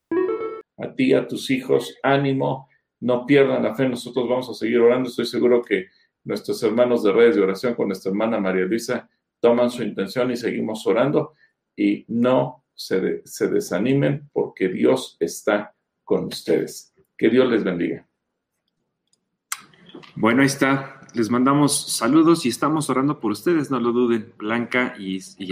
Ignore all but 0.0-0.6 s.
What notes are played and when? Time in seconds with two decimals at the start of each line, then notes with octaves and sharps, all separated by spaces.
0.12 E4
0.17 F#4
0.28 A4
0.41 A4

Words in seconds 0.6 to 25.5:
a ti, a tus hijos. Ánimo, no pierdan la fe, nosotros vamos a seguir orando. Estoy seguro que nuestros hermanos de redes de oración con nuestra hermana María Luisa toman su intención y seguimos orando y no se, se desanimen porque Dios está con ustedes. Que Dios les bendiga. Bueno, ahí está. Les mandamos saludos y estamos orando por ustedes, no lo duden, Blanca y,